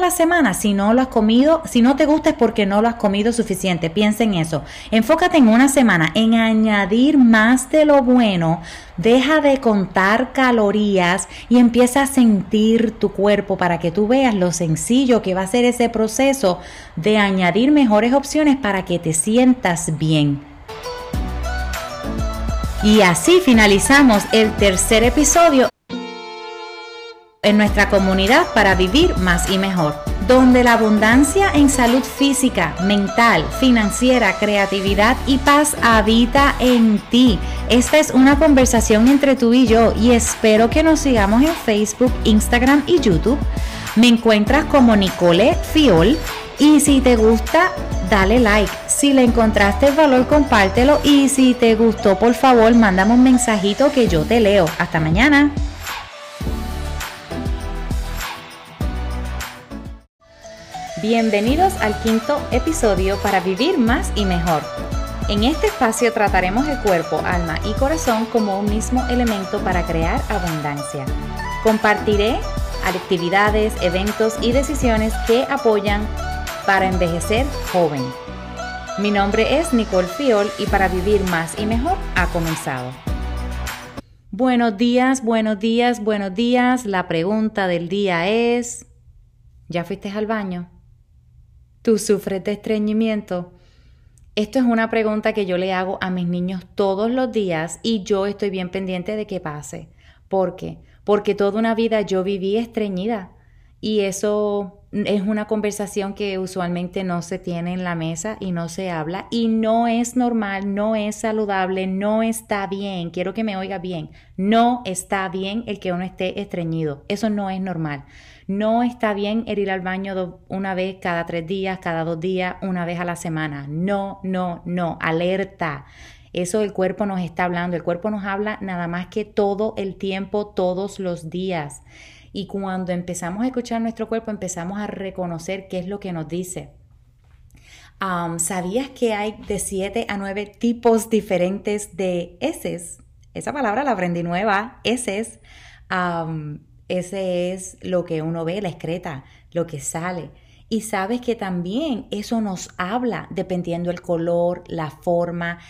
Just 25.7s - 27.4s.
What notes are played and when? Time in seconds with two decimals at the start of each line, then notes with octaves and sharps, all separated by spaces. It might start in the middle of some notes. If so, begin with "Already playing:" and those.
25.91 F#3 B3 F4 A4 A#4